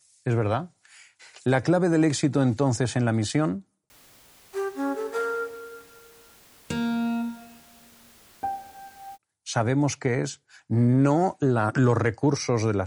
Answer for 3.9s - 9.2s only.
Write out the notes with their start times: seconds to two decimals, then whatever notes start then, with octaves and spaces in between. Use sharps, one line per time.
4.54 G4
4.76 C#4
4.96 A4
5.12 A#4
6.70 A#3
8.43 G5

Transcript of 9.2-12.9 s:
sabemos que es no los recursos